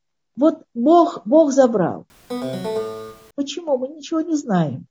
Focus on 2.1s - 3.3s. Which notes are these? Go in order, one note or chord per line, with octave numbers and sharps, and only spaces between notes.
B3
C3
F#3
A3
A2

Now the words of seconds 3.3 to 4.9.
Почему? Мы ничего не знаем.